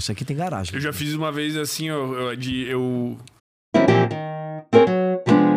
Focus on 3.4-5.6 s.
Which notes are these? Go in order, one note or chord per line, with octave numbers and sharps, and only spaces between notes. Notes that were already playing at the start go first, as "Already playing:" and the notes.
D#3 F#3 G3 C4 C#4 E4
A#2 E3 F3 C4 G4
D#3
C4 G#4 A#4 C5 C#5
F#3
C3 F3 G3 G#3 B3 D4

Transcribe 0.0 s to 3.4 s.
Isso aqui tem garagem. Eu já fiz uma vez assim, ó, eu- de eu.